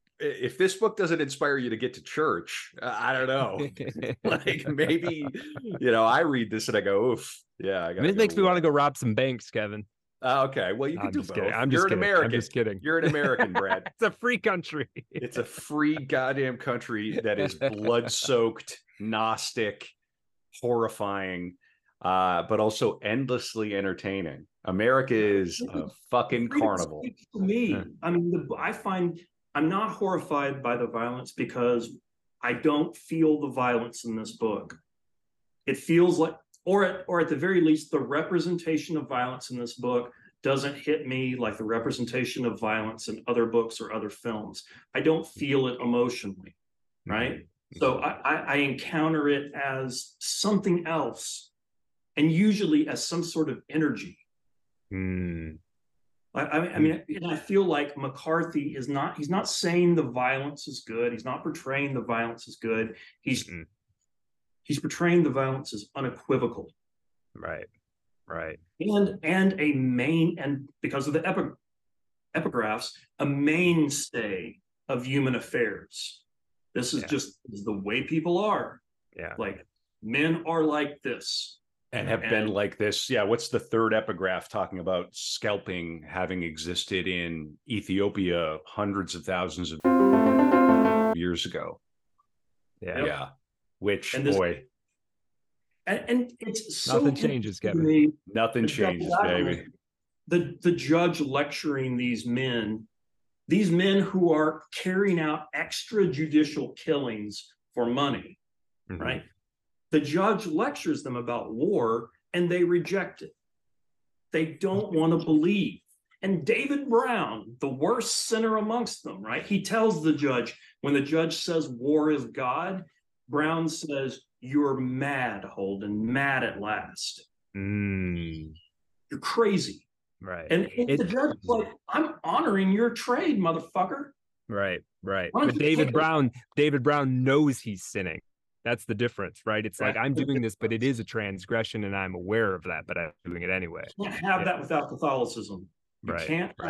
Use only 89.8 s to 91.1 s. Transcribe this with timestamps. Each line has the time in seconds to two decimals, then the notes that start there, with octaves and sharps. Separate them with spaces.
89.84 C4 F4
90.00 G3
90.13 A3
90.26 C4
90.39 D4
90.52 C4 F4
90.69 A3
90.85 A3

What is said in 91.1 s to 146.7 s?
years ago? Yeah. Yeah. Which and this, boy. And, and it's so nothing changes, Kevin. Nothing changes, baby. The the judge lecturing these men, these men who are carrying out extrajudicial killings for money, mm-hmm. right? The judge lectures them about war and they reject it. They don't want to believe. And David Brown, the worst sinner amongst them, right? He tells the judge, when the judge says war is God, Brown says, You're mad, Holden, mad at last. Mm. You're crazy. Right. And it, the judge like, I'm honoring your trade, motherfucker. Right, right. But David Brown, David Brown knows he's sinning. That's the difference, right? It's like I'm doing this, but it is a transgression, and I'm aware of that, but I'm doing it anyway. You can't have yeah. that without Catholicism. You right, can't right.